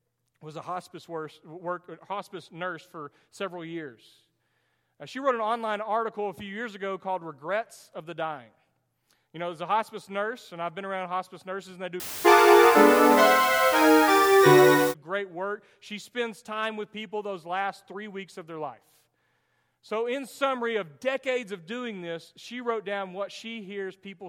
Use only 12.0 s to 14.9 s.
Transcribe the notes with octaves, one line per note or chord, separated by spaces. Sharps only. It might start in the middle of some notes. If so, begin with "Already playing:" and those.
F4 G#4 A#4 F#5 A5 D6
G#3 B3 D4 A4
C5 E5 F#5 C6
D#4 A#4 G#5
G4 D6 A6
D3 F#4 B4 A#6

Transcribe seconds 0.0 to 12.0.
was a hospice, work, hospice nurse for several years. Uh, she wrote an online article a few years ago called Regrets of the Dying. You know, as a hospice nurse, and I've been around hospice nurses, and they do